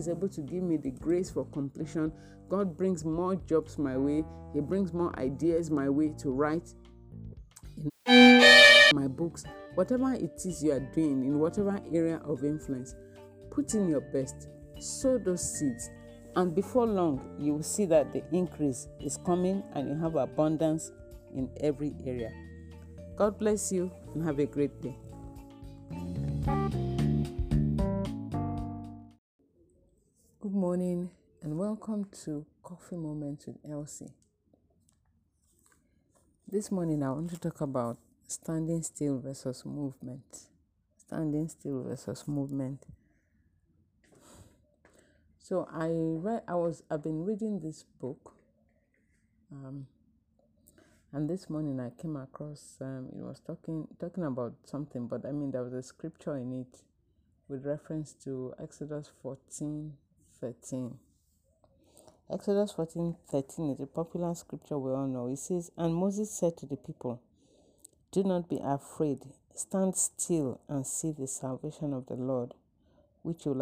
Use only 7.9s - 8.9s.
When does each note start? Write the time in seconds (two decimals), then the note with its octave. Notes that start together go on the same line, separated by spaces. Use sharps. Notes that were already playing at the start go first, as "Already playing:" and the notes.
8.07 B3 G5
8.40 D5 D#5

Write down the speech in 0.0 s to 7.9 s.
is able to give me the grace for completion. God brings more jobs my way, He brings more ideas my way to write in